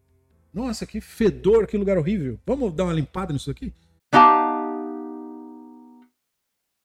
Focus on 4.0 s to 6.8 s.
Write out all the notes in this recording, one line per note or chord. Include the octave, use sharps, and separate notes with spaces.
B3 D4 D#4 G4 F5 A5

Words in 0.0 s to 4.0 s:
Nossa, que fedor, que lugar horrível. Vamos dar uma limpada nisso aqui?